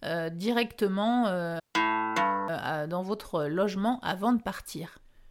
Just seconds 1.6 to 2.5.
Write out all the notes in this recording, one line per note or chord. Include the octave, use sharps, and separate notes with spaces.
A2
G2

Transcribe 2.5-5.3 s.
dans votre logement avant de partir.